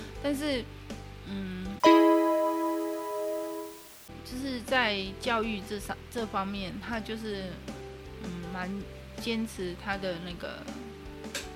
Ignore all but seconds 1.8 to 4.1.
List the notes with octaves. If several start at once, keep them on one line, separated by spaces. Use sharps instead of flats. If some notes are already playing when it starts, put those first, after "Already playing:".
E4 G#4 D#5 B5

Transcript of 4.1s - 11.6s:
就是在教育这上这方面，他就是嗯蛮坚持他的那个